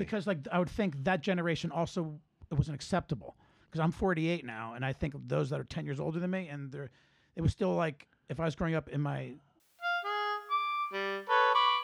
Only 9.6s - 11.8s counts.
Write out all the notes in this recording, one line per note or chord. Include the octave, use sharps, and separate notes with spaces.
F5
G#4
D6
G3
A4 B4 C#5
B5 C#6 D6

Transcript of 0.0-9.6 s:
because like I would think that generation also it wasn't acceptable because I'm 48 now and I think of those that are 10 years older than me and they're it was still like if I was growing up in my